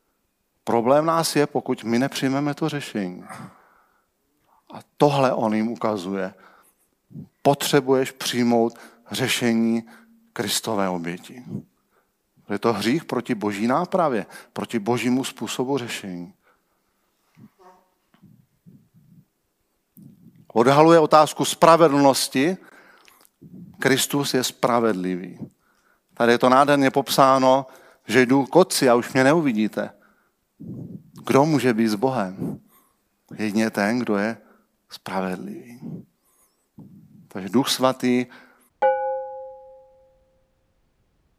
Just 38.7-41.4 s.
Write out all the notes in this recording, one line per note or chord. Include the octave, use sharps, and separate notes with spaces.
C5 G#5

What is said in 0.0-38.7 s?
Problém nás je, pokud my nepřijmeme to řešení. A tohle on jim ukazuje. Potřebuješ přijmout řešení Kristové oběti. Je to hřích proti boží nápravě, proti božímu způsobu řešení. Odhaluje otázku spravedlnosti. Kristus je spravedlivý. Tady je to nádherně popsáno, že jdu k otci a už mě neuvidíte. Kdo může být s Bohem? Jedině ten, kdo je spravedlivý. Takže Duch Svatý